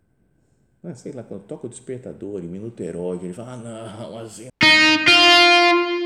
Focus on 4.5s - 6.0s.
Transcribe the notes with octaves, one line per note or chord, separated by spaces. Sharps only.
D#4
F4